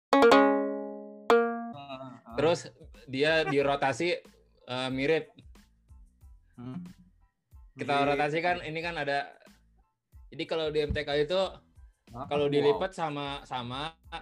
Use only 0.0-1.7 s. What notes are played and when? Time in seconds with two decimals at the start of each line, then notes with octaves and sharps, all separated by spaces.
0.13 C#4
0.22 A#3
0.31 G#3 C#4
1.30 A#3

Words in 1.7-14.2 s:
Ah. Terus dia dirotasi eh, mirip. Hmm. Kita Di- rotasikan ini kan ada. Jadi kalau di MTK itu Ah, kalau wow. dilipat sama sama,